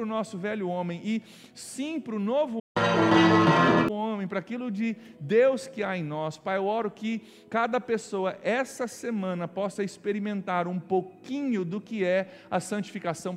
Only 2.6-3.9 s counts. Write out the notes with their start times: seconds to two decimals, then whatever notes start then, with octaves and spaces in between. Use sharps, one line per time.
2.76 A2 F3
2.93 A3 E4 A4
3.11 G#2 F3
3.30 A3 E4 A4
3.47 E2 C3
3.65 G#3 B3 E4 G#4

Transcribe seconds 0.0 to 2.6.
o nosso velho homem e sim para o novo